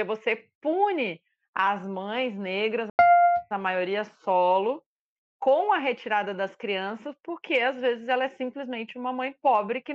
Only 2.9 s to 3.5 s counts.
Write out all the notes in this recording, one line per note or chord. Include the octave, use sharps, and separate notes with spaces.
F5